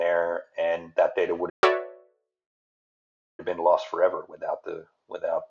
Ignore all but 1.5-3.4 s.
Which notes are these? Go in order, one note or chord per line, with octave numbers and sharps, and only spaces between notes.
F#4 A4 B4 C#5 D5 E5